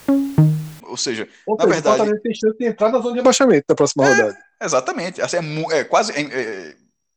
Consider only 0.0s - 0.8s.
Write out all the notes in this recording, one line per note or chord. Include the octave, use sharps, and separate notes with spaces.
C#4
D#3